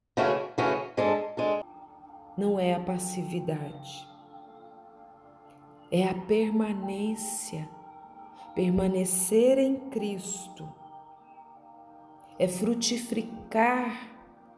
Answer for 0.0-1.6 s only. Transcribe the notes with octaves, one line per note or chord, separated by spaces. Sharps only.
C#3 E3 A3 C#4 F#4
C#3 E3 A3 C#4 F#4
G#2 G#3 D4 A4
G#3 D4 A4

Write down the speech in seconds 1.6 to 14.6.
não é a passividade, é a permanência, permanecer em Cristo, é frutificar